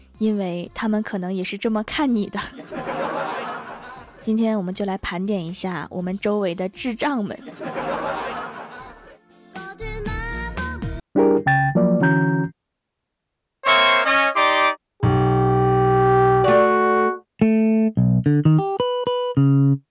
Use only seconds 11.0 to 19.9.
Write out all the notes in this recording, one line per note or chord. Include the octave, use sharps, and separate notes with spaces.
G3 D4 E4 G4 G#4 A#4
C2 C#3 G5 A6
F3 F#3 A#3 D5
D3 E3 C#4 F#4 A#5 G6
A#3 C4 C5 C#5 E5 C#6
C#4 D#5
D#4 G4 D5 C6 D6
B1 G4
A3 F#4 D5
A3
B1
D3
D#3
G4
B4
B4
C#3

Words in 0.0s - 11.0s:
因为他们可能也是这么看你的。今天我们就来盘点一下我们周围的智障们。